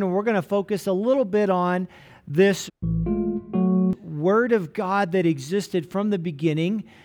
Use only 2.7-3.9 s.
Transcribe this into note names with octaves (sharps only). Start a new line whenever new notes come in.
A1 E3
G#3 A3 F4
F#3 A3 F#4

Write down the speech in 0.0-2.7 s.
and we're going to focus a little bit on this